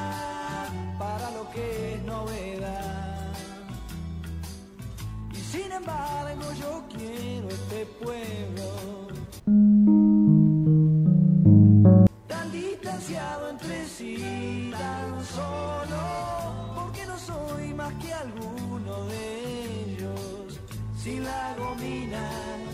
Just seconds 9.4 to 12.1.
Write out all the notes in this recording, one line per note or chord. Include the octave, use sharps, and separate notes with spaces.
G#3
D#4
D#3
D#3
F#3
G#2
F#3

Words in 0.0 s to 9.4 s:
para lo que es novedad. Y sin embargo yo quiero este pueblo